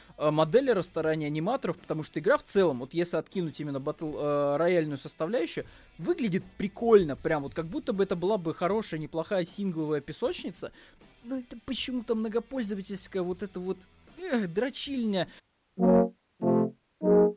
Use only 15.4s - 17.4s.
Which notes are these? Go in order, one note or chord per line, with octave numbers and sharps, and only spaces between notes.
F#3 A#3 C#4
C3 F3 A3
F#3 A#3 D#4 G#4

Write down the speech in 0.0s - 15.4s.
э, моделлера, старания аниматоров, потому что игра в целом, вот если откинуть именно батл э, рояльную составляющую, выглядит прикольно, прям вот как будто бы это была бы хорошая, неплохая сингловая песочница, но это почему-то многопользовательская вот это вот эх, дрочильня